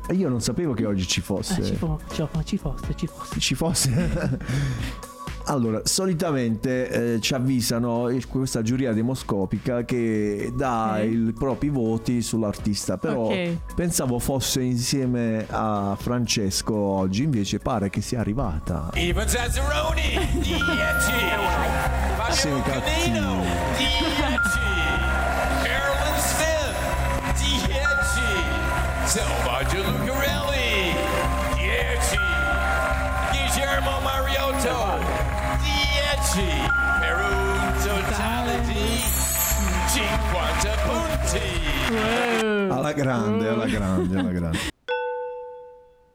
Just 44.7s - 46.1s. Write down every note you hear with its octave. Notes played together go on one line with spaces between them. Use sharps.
B4 A5